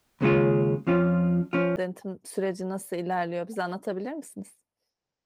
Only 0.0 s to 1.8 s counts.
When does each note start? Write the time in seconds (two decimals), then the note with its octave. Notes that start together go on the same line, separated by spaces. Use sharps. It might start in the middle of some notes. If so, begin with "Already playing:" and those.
0.21 D#2 C#3 G#3 C#4 F4
0.87 F2 F3 C#4 F4
1.53 F3 C#4 F4